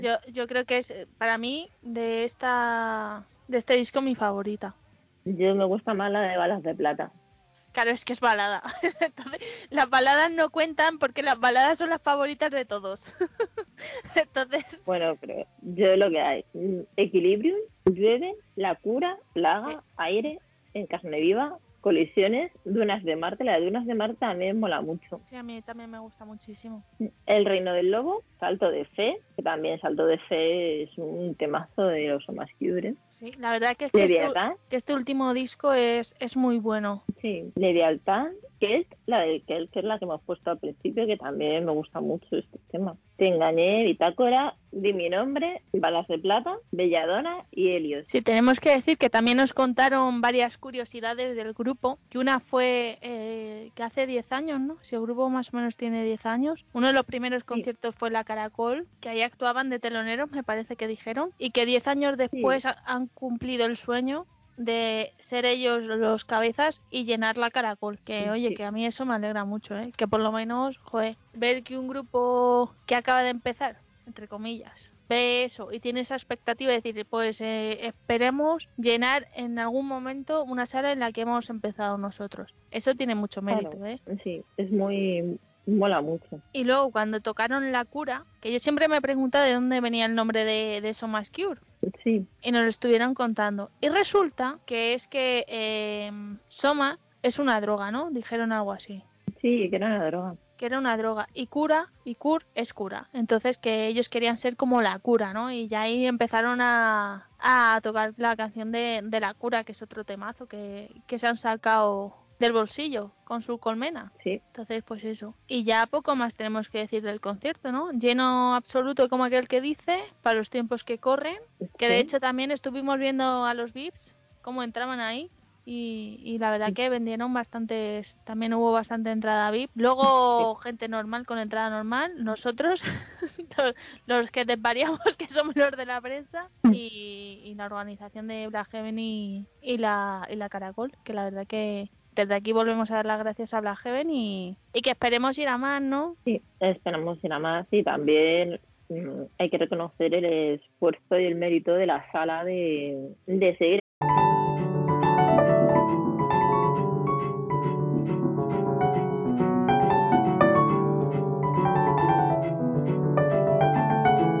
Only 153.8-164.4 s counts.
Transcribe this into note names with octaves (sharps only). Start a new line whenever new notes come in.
D3 A5
B5
G3 A5
D3
D3
F#3
D3
D3 B5
F#3 A5
D3 F#5
A2 E5
D5
F#3 E5
A2
A5
A2 B5
E3
A2
C#3 B5
F#3 A5
B5
C#3 C#6
D3 B5
G3
D3
C#3 C#6
G3
C#3
D3 B5
F#3
D3
A2
F#3
A2
C#3
G3
C#3
C#3 F#5
F#3
C#3
B2
F#3
B2
C#3 G5
G3 G5
A5
C#3
A2 F#5
F#3
A2 D5
D3 C#6
G3
D3
C#3
G3
C#3
D3 B5
F#3 B5
G5
D3 A5
C#3 B5
E3 A5
G5
C#3 F#5
C#3 E5
E3
B3
D3
F#3
D3
C#3 D5
G3 E5
C#3 E5
D3 G5
A3 A5
A3 G5
C#3 F#5
E3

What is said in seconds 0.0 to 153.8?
Yo, yo creo que es, eh, para mí, de esta de este disco mi favorita. Yo me gusta más la de Balas de Plata. Claro, es que es balada. Entonces, las baladas no cuentan porque las baladas son las favoritas de todos. Entonces, Bueno, pero yo lo que hay, mm, Equilibrium, Llueve, La Cura, Plaga, Aire, En Carne Viva, Colisiones, Dunas de Marte. La de Dunas de Marte también mola mucho. sí, a mí también me gusta muchísimo. El Reino del Lobo, Salto de Fe, que también Salto de Fe es un temazo de los Omascure. Sí, la verdad que, es que, este, que este último disco es, es muy bueno. sí. Leviatán, Kelt, la de que es la que hemos puesto al principio, que también me gusta mucho este tema. Te engañé, Bitácora, Di mi nombre, Balas de Plata, Belladona y Helios. Sí, tenemos que decir que también nos contaron varias curiosidades del grupo, que una fue eh, que hace 10 años, ¿no? Si el grupo más o menos tiene 10 años, uno de los primeros conciertos fue la Caracol, que ahí actuaban de teloneros, me parece que dijeron, y que 10 años después ha- han cumplido el sueño de ser ellos los cabezas y llenar la Caracol, que Sí, oye, sí. que a mí eso me alegra mucho, ¿eh? Que por lo menos, joder, ver que un grupo que acaba de empezar, entre comillas, ve eso y tiene esa expectativa de decir, pues eh, esperemos llenar en algún momento una sala en la que hemos empezado nosotros. Eso tiene mucho mérito, Claro, ¿eh? Sí, es muy. mola mucho. Y luego cuando tocaron La Cura, que yo siempre me he preguntado de dónde venía el nombre de, de Somas Cure, Sí, y nos lo estuvieron contando. Y resulta que es que eh, Soma es una droga, ¿no? Dijeron algo así. sí, que era una droga. que era una droga y cura y cur es cura entonces que ellos querían ser como la cura no y ya ahí empezaron a, a tocar la canción de, de la cura que es otro temazo que, que se han sacado del bolsillo con su colmena. Sí, entonces pues eso. Y ya poco más tenemos que decir del concierto no lleno absoluto como aquel que dice para los tiempos que corren que de hecho también estuvimos viendo a los VIPs cómo entraban ahí y, y la verdad que vendieron bastantes, también hubo bastante entrada VIP. Luego gente normal con entrada normal, nosotros, los, los que desvariamos que somos los de la prensa y, y la organización de Black Heaven y, y la, y la Caracol, que la verdad que desde aquí volvemos a dar las gracias a Black Heaven y, y que esperemos ir a más, ¿no? Sí, esperamos ir a más y también mm, hay que reconocer el esfuerzo y el mérito de la sala de, de seguir